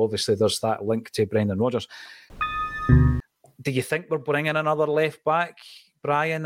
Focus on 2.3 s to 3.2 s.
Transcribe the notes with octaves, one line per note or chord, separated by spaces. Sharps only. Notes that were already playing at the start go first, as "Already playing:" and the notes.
D#6 A6
D2 B2